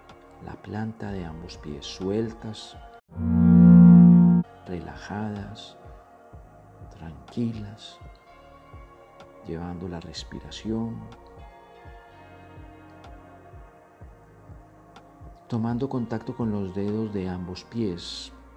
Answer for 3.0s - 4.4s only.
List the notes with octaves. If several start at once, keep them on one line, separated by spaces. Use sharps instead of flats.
F2 F3 A#3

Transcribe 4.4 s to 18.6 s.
relajadas, tranquilas, llevando la respiración tomando contacto con los dedos de ambos pies,